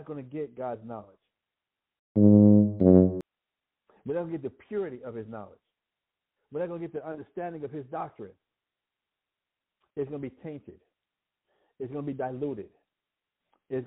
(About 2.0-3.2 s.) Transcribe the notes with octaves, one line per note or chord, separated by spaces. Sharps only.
G#2
F#2